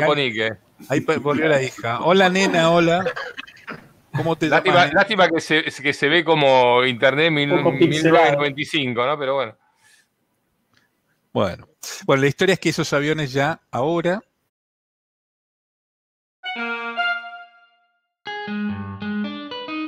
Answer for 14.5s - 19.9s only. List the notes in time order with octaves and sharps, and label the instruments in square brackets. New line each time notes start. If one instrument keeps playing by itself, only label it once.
[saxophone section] F#5
A#3
F5
[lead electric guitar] G#4
G#3
G2
G#3
D4
B4
D#4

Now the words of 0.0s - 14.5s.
Ponique. Ahí volvió la hija. Hola, nena, hola. ¿Cómo te lástima, llamas? Lástima que se, que se ve como Internet 1995, ¿no? Pero bueno. Bueno. Bueno, la historia es que esos aviones ya ahora,